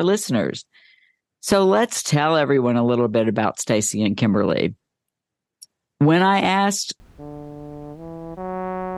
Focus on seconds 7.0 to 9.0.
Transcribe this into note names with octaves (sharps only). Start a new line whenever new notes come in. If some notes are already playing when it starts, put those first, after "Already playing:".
D3
E3
F#3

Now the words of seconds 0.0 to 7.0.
listeners. So let's tell everyone a little bit about Stacy and Kimberly. When I asked